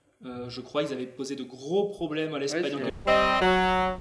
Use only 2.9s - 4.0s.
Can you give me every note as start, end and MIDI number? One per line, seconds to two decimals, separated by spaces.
3.07 3.37 55
3.07 3.37 60
3.07 3.37 75
3.40 3.90 54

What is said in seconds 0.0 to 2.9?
euh, je crois, ils avaient posé de gros problèmes à Ouais, l'Espagne en c'est c'est